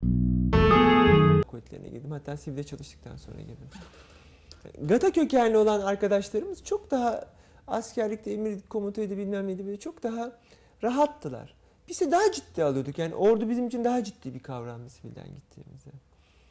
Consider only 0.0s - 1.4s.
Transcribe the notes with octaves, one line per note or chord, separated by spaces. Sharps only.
B1
E1 A#1 G2 A3
F3 B3 G#4
F#2 D#3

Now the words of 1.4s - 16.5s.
kuvvetlerine girdim. Hatta sivilde çalıştıktan sonra girdim. Gata kökenli olan arkadaşlarımız çok daha askerlikte emir komutaydı bilmem neydi böyle çok daha rahattılar. Biz de daha ciddi alıyorduk. Yani ordu bizim için daha ciddi bir kavramdı sivilden gittiğimizde.